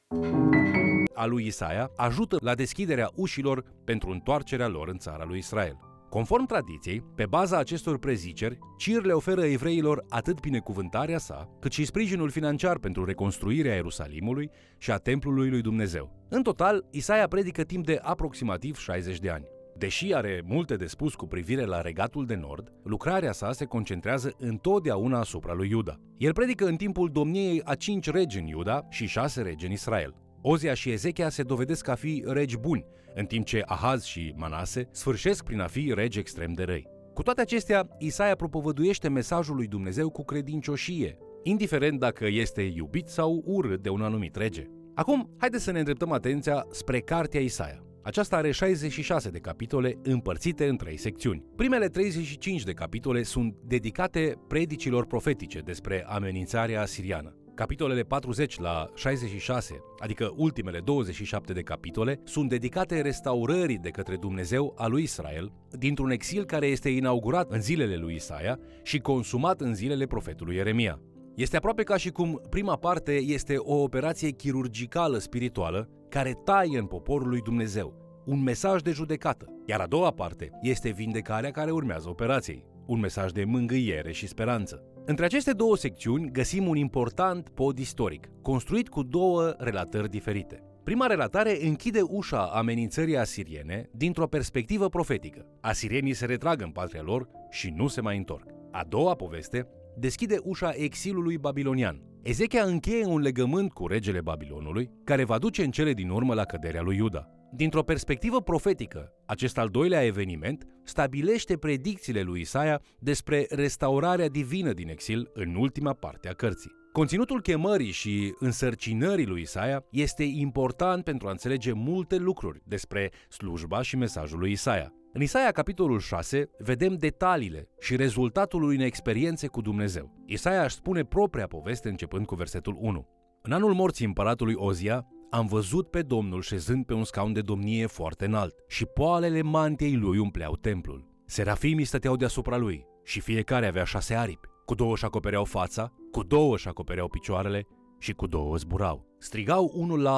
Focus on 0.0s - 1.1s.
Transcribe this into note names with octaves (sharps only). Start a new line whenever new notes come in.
E2
C3 D#3
G2 B6
D#3 F#3 C#7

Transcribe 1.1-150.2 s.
a lui Isaia ajută la deschiderea ușilor pentru întoarcerea lor în țara lui Israel. Conform tradiției, pe baza acestor preziceri, Cir le oferă evreilor atât binecuvântarea sa, cât și sprijinul financiar pentru reconstruirea Ierusalimului și a templului lui Dumnezeu. În total, Isaia predică timp de aproximativ 60 de ani. Deși are multe de spus cu privire la regatul de nord, lucrarea sa se concentrează întotdeauna asupra lui Iuda. El predică în timpul domniei a cinci regi în Iuda și șase regi în Israel. Ozia și Ezechia se dovedesc a fi regi buni, în timp ce Ahaz și Manase sfârșesc prin a fi regi extrem de răi. Cu toate acestea, Isaia propovăduiește mesajul lui Dumnezeu cu credincioșie, indiferent dacă este iubit sau urât de un anumit rege. Acum, haideți să ne îndreptăm atenția spre cartea Isaia. Aceasta are 66 de capitole împărțite în trei secțiuni. Primele 35 de capitole sunt dedicate predicilor profetice despre amenințarea asiriană. Capitolele 40 la 66, adică ultimele 27 de capitole, sunt dedicate restaurării de către Dumnezeu a lui Israel dintr-un exil care este inaugurat în zilele lui Isaia și consumat în zilele profetului Ieremia. Este aproape ca și cum prima parte este o operație chirurgicală spirituală care taie în poporul lui Dumnezeu, un mesaj de judecată, iar a doua parte este vindecarea care urmează operației, un mesaj de mângâiere și speranță. Între aceste două secțiuni găsim un important pod istoric, construit cu două relatări diferite. Prima relatare închide ușa amenințării asiriene dintr-o perspectivă profetică. Asirienii se retrag în patria lor și nu se mai întorc. A doua poveste deschide ușa exilului babilonian. Ezechia încheie un legământ cu regele Babilonului, care va duce în cele din urmă la căderea lui Iuda. Dintr-o perspectivă profetică, acest al doilea eveniment stabilește predicțiile lui Isaia despre restaurarea divină din exil în ultima parte a cărții. Conținutul chemării și însărcinării lui Isaia este important pentru a înțelege multe lucruri despre slujba și mesajul lui Isaia. În Isaia, capitolul 6, vedem detaliile și rezultatul unei experiențe cu Dumnezeu. Isaia își spune propria poveste începând cu versetul 1. În anul morții împăratului Ozia, am văzut pe Domnul șezând pe un scaun de domnie foarte înalt și poalele mantiei lui umpleau templul. Serafimii stăteau deasupra lui și fiecare avea șase aripi. Cu două își acopereau fața, cu două își acopereau picioarele și cu două zburau. Strigau unul la